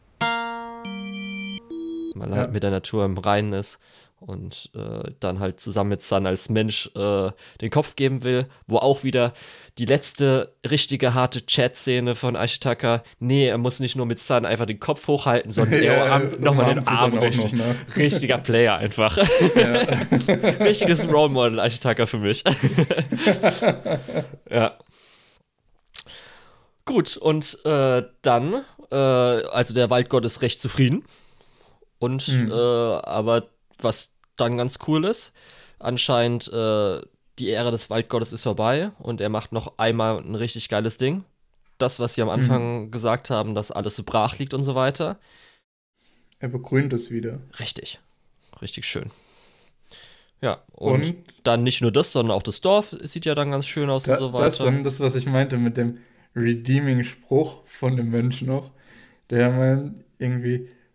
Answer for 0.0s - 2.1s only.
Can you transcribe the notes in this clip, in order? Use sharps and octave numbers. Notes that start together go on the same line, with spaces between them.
A#3 F5
G3
E4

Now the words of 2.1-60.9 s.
weil er ja. halt mit der Natur im Reinen ist und äh, dann halt zusammen mit Sun als Mensch äh, den Kopf geben will, wo auch wieder die letzte richtige harte Chat-Szene von Ashitaka, nee, er muss nicht nur mit Sun einfach den Kopf hochhalten, sondern ja, er nochmal den Arm richtig, noch, ne? richtiger Player einfach. Richtiges Role Model Ashitaka für mich. ja. Gut, und äh, dann, äh, also der Waldgott ist recht zufrieden. Und mhm. äh, aber was dann ganz cool ist. Anscheinend äh, die Ära des Waldgottes ist vorbei und er macht noch einmal ein richtig geiles Ding. Das, was sie am Anfang mhm. gesagt haben, dass alles so brach liegt und so weiter. Er begrünt es wieder. Richtig. Richtig schön. Ja, und, und, dann nicht nur das, sondern auch das Dorf sieht ja dann ganz schön aus da, und so weiter. Das ist dann das, was ich meinte mit dem Redeeming-Spruch von dem Mensch noch. Der meint irgendwie,